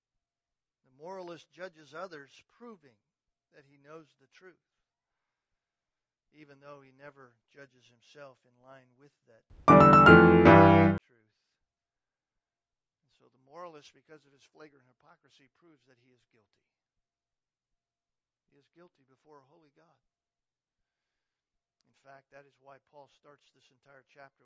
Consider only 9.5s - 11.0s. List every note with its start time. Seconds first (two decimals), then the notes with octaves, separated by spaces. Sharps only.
9.68 E2 D3 G3 D6
9.80 E6
9.93 E6
10.06 F2 E3 A3 F6
10.45 G2 E3 G3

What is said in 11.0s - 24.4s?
truth. And so the moralist, because of his flagrant hypocrisy, proves that he is guilty. He is guilty before a holy God. In fact, that is why Paul starts this entire chapter